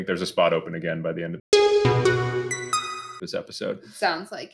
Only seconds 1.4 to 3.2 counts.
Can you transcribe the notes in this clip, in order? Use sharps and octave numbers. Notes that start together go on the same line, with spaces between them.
G#4
B2
F#4
B6
D#6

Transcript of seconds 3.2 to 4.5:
this episode. Sounds like